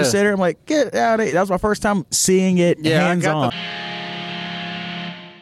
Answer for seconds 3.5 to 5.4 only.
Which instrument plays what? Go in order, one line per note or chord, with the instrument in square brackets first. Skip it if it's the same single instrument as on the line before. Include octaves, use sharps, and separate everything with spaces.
[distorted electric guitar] F3 G#3